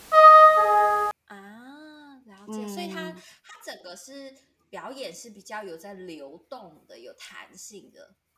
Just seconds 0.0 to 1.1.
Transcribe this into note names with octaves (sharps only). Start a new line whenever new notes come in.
D#5
G#4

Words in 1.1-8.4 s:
啊，了解，所以他他整个是表演是比较有在流动的，有弹性的，